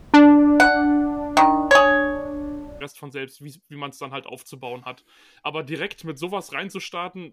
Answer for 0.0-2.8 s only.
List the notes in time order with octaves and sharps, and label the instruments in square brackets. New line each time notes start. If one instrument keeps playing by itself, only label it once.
[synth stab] D4
[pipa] F#5
D#3
G#4 C#5